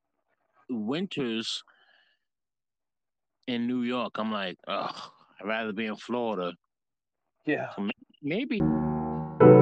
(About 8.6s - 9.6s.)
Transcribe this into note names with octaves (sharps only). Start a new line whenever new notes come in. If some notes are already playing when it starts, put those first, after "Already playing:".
Already playing: D#2 D#3 F#3
C3 D#3 F#3 A4 B4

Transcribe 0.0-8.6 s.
Winters in New York. I'm like, ugh. I'd rather be in Florida. Yeah. Maybe